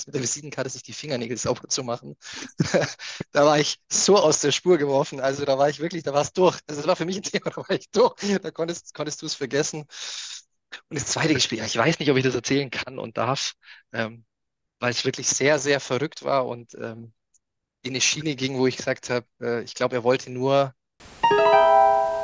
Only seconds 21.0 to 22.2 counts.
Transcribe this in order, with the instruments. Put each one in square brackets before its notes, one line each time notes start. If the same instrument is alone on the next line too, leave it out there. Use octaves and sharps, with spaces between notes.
[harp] A#5
G#4
E5
B5
G5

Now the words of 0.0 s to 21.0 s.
ist mit der Visitenkarte sich die Fingernägel sauber zu machen. da war ich so aus der Spur geworfen. Also da war ich wirklich, da war es durch. Also das war für mich ein Thema, da war ich durch. Da konntest, konntest du es vergessen. Und das zweite Gespräch, ich weiß nicht, ob ich das erzählen kann und darf. Ähm, weil es wirklich sehr, sehr verrückt war und ähm, in eine Schiene ging, wo ich gesagt habe, äh, ich glaube, er wollte nur